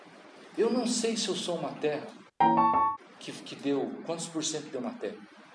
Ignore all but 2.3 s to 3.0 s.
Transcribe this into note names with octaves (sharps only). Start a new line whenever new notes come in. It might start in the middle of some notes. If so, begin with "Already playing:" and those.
E3 A#3 C#4 G5 A#5
A5 C#6
A5 C#6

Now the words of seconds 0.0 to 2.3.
Eu não sei se eu sou uma terra